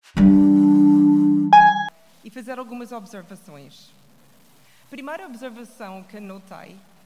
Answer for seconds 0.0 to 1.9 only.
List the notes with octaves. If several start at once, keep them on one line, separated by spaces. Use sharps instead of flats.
E3 G3 D4
G#5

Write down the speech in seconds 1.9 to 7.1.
e fazer algumas observações. Primeira observação que notei